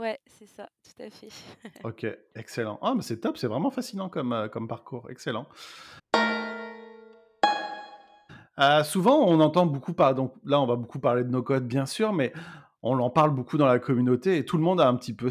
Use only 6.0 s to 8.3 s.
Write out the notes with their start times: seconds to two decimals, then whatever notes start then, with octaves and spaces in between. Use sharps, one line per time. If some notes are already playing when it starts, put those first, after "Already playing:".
6.14 A3 A#4
7.43 G#5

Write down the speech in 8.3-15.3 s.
Souvent, on entend beaucoup par donc là, on va beaucoup parler de no code, bien sûr, mais on en parle beaucoup dans la communauté et tout le monde a un petit peu